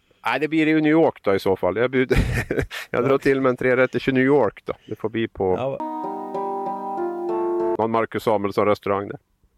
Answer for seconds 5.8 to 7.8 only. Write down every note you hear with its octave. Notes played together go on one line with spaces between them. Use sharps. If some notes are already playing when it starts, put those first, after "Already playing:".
Already playing: B3 D#4
G3
G3
G3
F4
A3
A3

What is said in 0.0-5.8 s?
Nej, det blir i New York då i så fall. Jag, bjuder, jag drar till med en trerätters i New York då. Det får bli på ja.